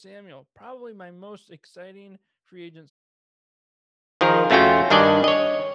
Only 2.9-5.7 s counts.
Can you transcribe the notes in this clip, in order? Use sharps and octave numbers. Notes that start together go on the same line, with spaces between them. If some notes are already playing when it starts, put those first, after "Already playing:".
D#3 F3 G#4 A#4
F2 A3 C#4 F4 F#4 G5
G2 D#3 D4 D5 D#5 G#5
C#5 D#5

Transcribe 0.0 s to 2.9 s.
Samuel, probably my most exciting free agent